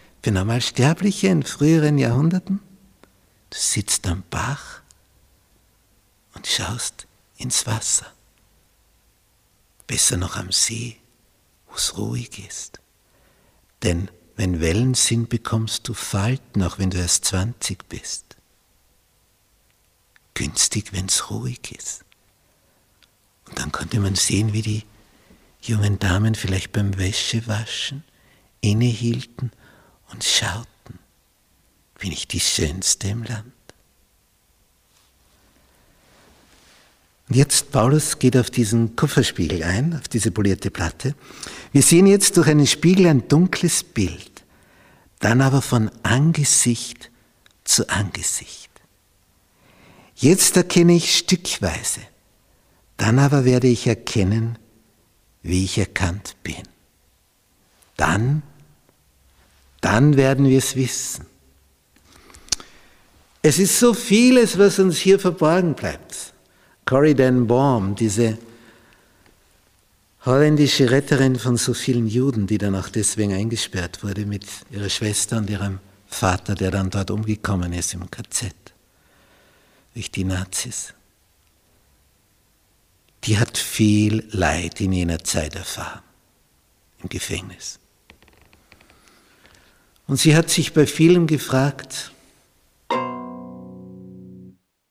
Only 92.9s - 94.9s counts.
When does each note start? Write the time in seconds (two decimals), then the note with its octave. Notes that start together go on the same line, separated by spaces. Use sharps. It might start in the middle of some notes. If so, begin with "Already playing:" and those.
92.91 F#2 B2 C5 A#5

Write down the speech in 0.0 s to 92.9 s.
für Normalsterbliche in früheren Jahrhunderten? Du sitzt am Bach und schaust ins Wasser. Besser noch am See, wo es ruhig ist. Denn wenn Wellen sind, bekommst du Falten, auch wenn du erst 20 bist. Günstig, wenn es ruhig ist. Konnte man sehen, wie die jungen Damen vielleicht beim Wäschewaschen innehielten und schauten, bin ich die Schönste im Land. Und jetzt, Paulus geht auf diesen Kupferspiegel ein, auf diese polierte Platte. Wir sehen jetzt durch einen Spiegel ein dunkles Bild, dann aber von Angesicht zu Angesicht. Jetzt erkenne ich stückweise, dann aber werde ich erkennen, wie ich erkannt bin. Dann dann werden wir es wissen. Es ist so vieles, was uns hier verborgen bleibt. Corrie ten Boom, diese holländische Retterin von so vielen Juden, die dann auch deswegen eingesperrt wurde mit ihrer Schwester und ihrem Vater, der dann dort umgekommen ist im KZ durch die Nazis. Die hat viel Leid in jener Zeit erfahren, im Gefängnis. Und sie hat sich bei vielen gefragt,